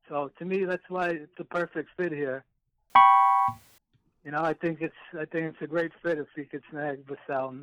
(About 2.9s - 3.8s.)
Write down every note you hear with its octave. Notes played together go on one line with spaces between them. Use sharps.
G5 B5 C#6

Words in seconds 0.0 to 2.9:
So to me, that's why it's a perfect fit here.